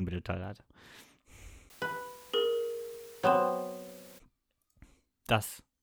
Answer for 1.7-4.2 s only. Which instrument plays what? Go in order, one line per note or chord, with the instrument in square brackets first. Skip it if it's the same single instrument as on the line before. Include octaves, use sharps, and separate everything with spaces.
[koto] B4
[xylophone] G#4 A#4
[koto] F#3 B3 C4 [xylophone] C5 E7